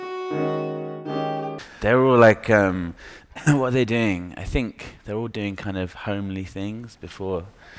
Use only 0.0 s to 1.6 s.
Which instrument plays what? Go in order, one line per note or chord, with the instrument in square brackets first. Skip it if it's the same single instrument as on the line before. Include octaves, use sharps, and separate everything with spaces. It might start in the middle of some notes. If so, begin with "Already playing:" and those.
Already playing: [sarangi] F#4
[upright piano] D#3 G#3 C#4
[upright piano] D#3 G#3 C#4 [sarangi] G4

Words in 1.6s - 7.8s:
They're all like, um, what are they doing? I think they're all doing kind of homely things before